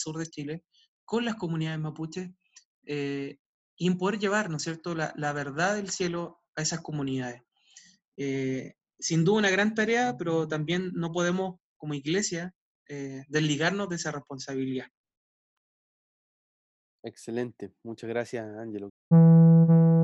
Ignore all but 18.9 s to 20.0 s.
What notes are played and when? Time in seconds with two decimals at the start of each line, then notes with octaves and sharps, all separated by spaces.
19.11 E3
19.68 E3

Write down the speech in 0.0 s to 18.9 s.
sur de Chile, con las comunidades mapuches, eh, y en poder llevar, ¿no es cierto?, la, verdad del cielo a esas comunidades. Eh, sin duda una gran tarea, pero también no podemos, como iglesia, eh, desligarnos de esa responsabilidad. Excelente, muchas gracias, Ángelo.